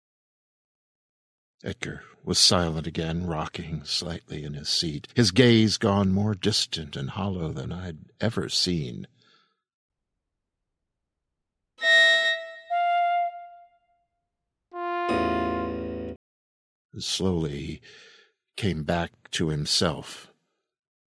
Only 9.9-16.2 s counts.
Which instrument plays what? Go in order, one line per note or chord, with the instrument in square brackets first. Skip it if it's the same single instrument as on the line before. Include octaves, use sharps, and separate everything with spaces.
[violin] E5 A#6
[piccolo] F5
[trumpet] F4
[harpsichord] A1 E2 D#6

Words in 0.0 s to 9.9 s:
Edgar was silent again, rocking slightly in his seat, his gaze gone more distant and hollow than I'd ever seen.